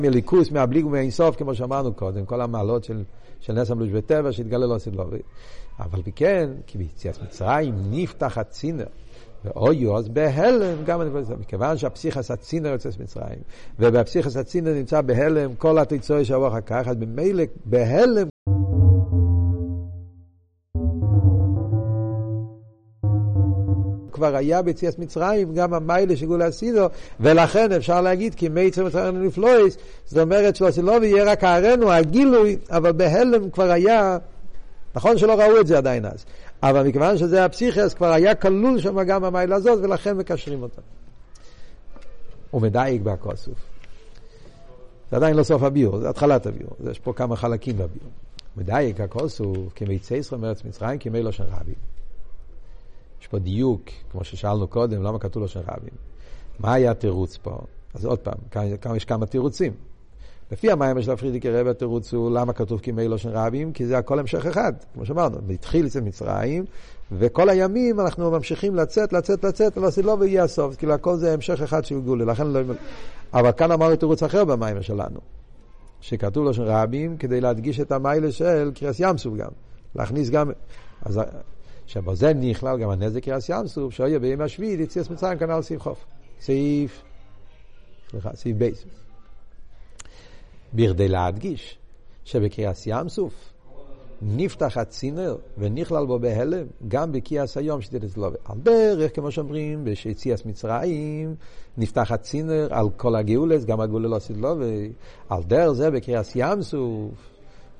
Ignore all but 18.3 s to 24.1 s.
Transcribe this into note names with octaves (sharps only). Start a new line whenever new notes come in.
G2
F2
F#2
F2
E2
G#2
G2
F#2
G2
A2
A2
G#2
G2
G2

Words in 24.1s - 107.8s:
כבר היה ביציאת מצרים גם המיילה שגולה עשינו, ולכן אפשר להגיד כי מי יצא מצרים נפלויס, זאת אומרת שלא סילובי יהיה רק הארנו, הגילוי, אבל בהלם כבר היה נכון שלא ראו את זה עדיין אז, אבל מכיוון שזה הפסיכס, כבר היה כלול שם גם המיילה הזאת, ולכן מקשרים אותה. הוא מדייק בכוסוף. זה עדיין לא סוף הביור, זה התחלת הביור. יש פה כמה חלקים בביור. מדייק הכוסוף, כמיצי ישראל מארץ מצרים, כמי לא של רבים. יש פה דיוק, כמו ששאלנו קודם, למה כתוב לו של רבים. מה היה התירוץ פה? אז עוד פעם, כאן יש כמה תירוצים. לפי המים של הפרידיקי רב התירוץ הוא למה כתוב כמי לא של רבים, כי זה הכל המשך אחד, כמו שאמרנו, התחיל אצל מצרים, וכל הימים אנחנו ממשיכים לצאת, לצאת, לצאת, אבל זה לא ויהיה הסוף, כאילו הכל זה המשך אחד של גולי, לכן לא... אבל כאן אמרנו תירוץ אחר במים שלנו, שכתוב לו של רבים, כדי להדגיש את המיילה של קריאס ים סוף גם, להכניס גם, אז שבזה נכלל גם הנזק קריאס ים סוף, שיהיה בימי השביעי, יציאס מצרים כנ"ל סעיף חוף, סעיף, סליחה, סעיף בייס. בכדי להדגיש שבקריאס ים סוף נפתח הצינר ונכלל בו בהלם, גם בכיעס היום לו. על דרך, כמו שאומרים, ביציאס מצרים, נפתח הצינר על כל הגאולס, גם הגאולה לא עשית לו, ועל דרך זה בקריאס ים סוף.